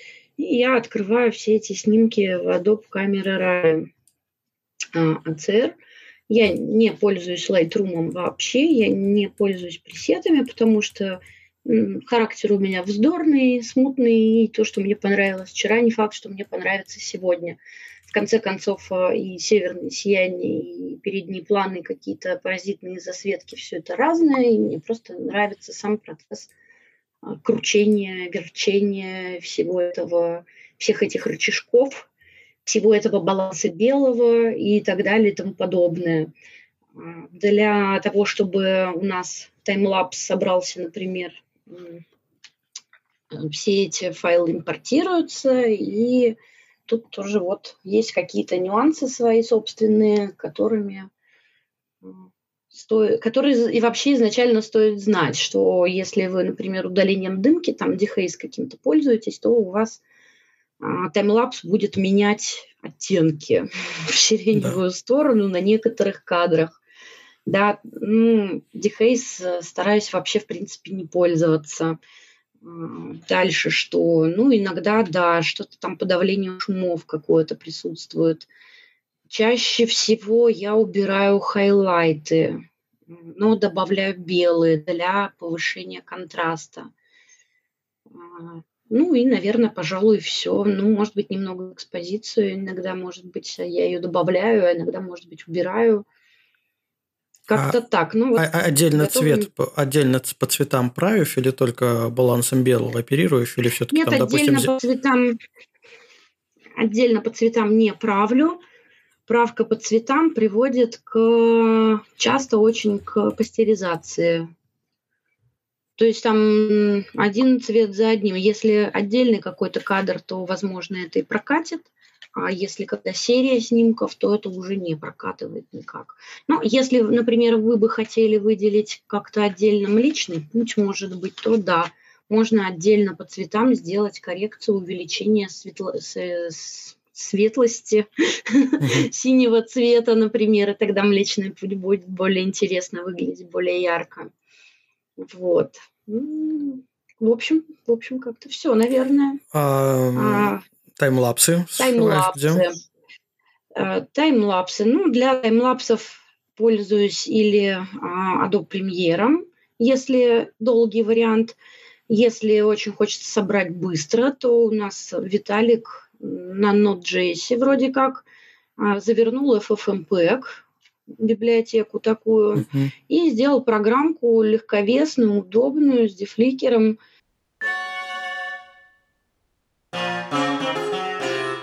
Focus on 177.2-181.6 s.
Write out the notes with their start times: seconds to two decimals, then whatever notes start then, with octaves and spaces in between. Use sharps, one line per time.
177.61 C#5 F#5 A6
179.93 A#2 F3
180.31 C#3 C4 C#4
180.60 D#3 C4
180.75 F4 G#4
180.92 F#3
181.20 C3 E4 F4